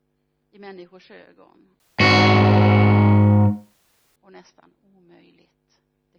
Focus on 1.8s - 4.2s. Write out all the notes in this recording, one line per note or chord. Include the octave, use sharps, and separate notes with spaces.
G#2 F#4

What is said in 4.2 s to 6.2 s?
och nästan omöjligt. Det